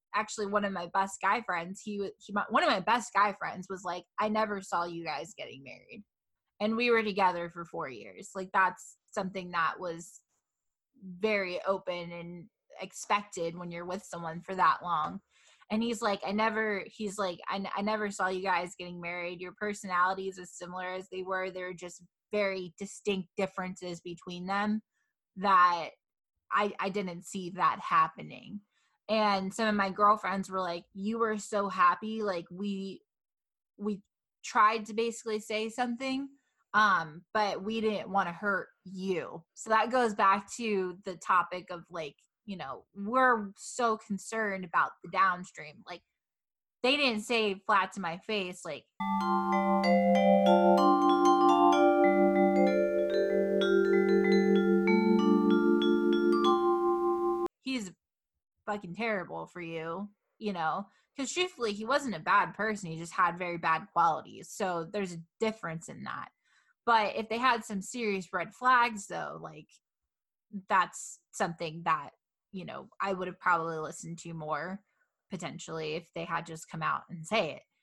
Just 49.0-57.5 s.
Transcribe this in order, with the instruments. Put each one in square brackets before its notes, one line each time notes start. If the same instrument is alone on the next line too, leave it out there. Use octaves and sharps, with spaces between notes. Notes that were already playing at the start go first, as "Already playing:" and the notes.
Already playing: [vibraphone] G3 A5 D6
F4 G5 C6
G3 D5 G5
G3 C5 F5
G3 D5 G5
F4 F5 A5
D4 G5 C6
G5 C6
F4
G5 C6
D4
F5 A5
F4 D5 G5
G3
G3
C5
F4 A4 D5
F4
G4
A4
G3
F4 G4
A4
G3
A4
G3
A4
F4
A3
D4
F4
F4
F4
D6
F4 G5 C6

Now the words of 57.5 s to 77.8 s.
he's fucking terrible for you you know because truthfully he wasn't a bad person he just had very bad qualities so there's a difference in that but if they had some serious red flags though like that's something that you know i would have probably listened to more potentially if they had just come out and say it.